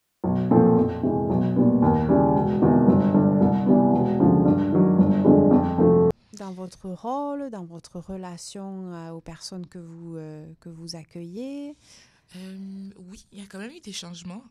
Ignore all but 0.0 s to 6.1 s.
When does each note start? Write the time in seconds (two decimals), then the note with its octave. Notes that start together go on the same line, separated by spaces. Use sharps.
0.24 B1
0.51 A#2 F3 A3 C4
0.76 F2
1.03 C3 E3 G#3
1.30 B1
1.56 A#2 G3 B3
1.82 D#2
2.08 C#3 E3 G3
2.35 E1
2.62 E2 C3 D#3
2.88 G1
3.14 G2 D3
3.41 C2
3.66 C3 E3 G3 B3
3.93 E1
4.20 D2 C#3 F3
4.45 G2
4.72 D#3 F#3
4.98 G1
5.25 F2 D3 F3 G#3
5.51 F2
5.78 C3 F3 A3